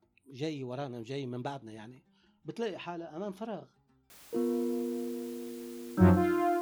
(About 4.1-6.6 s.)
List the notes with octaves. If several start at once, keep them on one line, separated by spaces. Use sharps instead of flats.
B3 F4 A#4
F#2 F3 F#3 D#4 E6 G6
F4